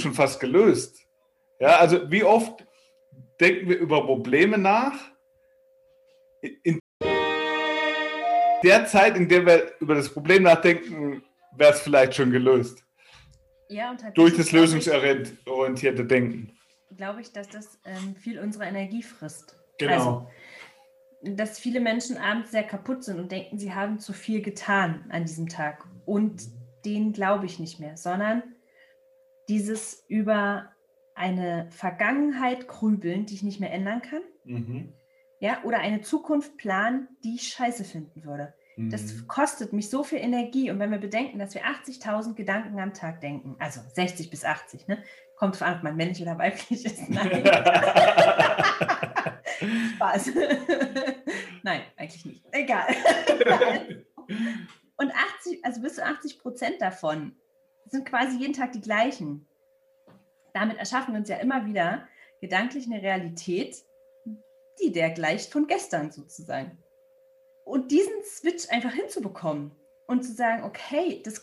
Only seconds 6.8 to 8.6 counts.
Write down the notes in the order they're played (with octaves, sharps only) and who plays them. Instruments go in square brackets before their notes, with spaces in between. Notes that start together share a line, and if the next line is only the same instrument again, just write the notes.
[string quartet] D#4 D#5 [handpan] G4 A#4
[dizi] F5